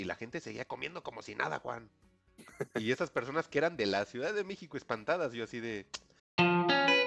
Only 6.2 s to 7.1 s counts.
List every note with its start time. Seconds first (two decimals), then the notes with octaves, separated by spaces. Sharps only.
6.39 F3
6.69 C#4
6.88 B4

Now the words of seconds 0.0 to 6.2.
la gente seguía comiendo como si nada, Juan. y esas personas que eran de la Ciudad de México espantadas, yo así de,